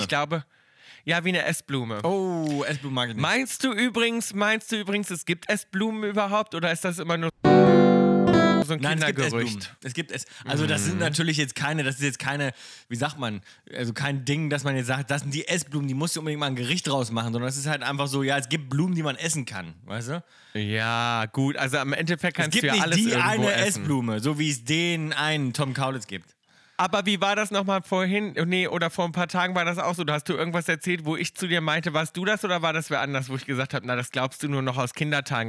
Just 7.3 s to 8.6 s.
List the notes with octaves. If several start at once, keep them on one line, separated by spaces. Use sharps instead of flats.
D3 G3 B3 F#4
F4
F4
E4